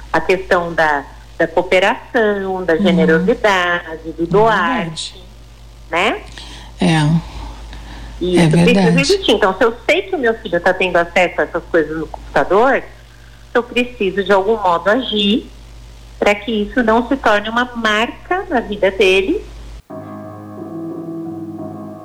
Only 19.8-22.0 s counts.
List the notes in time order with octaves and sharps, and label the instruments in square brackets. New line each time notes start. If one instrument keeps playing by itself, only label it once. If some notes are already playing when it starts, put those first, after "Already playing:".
[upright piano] G#1
G#2
E3
E3
G#2
G#1